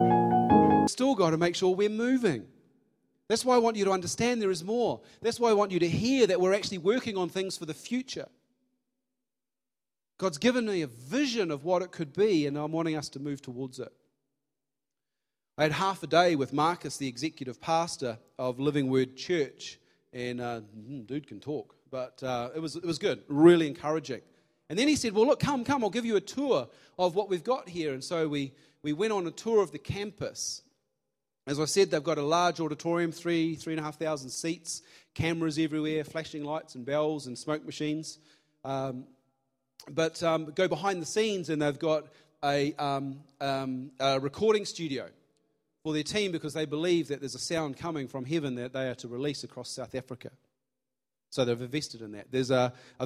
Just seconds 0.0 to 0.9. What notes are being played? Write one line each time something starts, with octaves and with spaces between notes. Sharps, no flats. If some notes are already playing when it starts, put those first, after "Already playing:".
Already playing: A#2 F3 A#3 F#5
G#5
F#5
F2 D#3 G#3 C4 G#5
G#5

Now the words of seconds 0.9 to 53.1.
still got to make sure we're moving. That's why I want you to understand there is more. That's why I want you to hear that we're actually working on things for the future. God's given me a vision of what it could be, and I'm wanting us to move towards it. I had half a day with Marcus, the executive pastor of Living Word Church, and uh, hmm, dude can talk, but uh, it, was, it was good, really encouraging. And then he said, Well, look, come, come, I'll give you a tour of what we've got here. And so we, we went on a tour of the campus. As I said, they've got a large auditorium, three, three and a half thousand seats, cameras everywhere, flashing lights and bells and smoke machines. Um, but um, go behind the scenes and they've got a, um, um, a, recording studio for their team because they believe that there's a sound coming from heaven that they are to release across South Africa. So they've invested in that. There's a, a